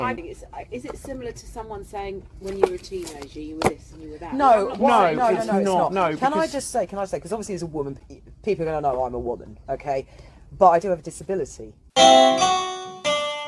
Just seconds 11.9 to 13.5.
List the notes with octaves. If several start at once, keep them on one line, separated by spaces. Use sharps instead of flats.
C4 E4 F#4
F#4 D6
D4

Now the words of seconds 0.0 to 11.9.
I think it's. Is it similar to someone saying when you were a teenager you were this and you were that? No, I'm not what- saying no, no, it's no, it's not, not. no, Can I just say? Can I say? Because obviously, as a woman, people are going to know I'm a woman, okay? But I do have a disability,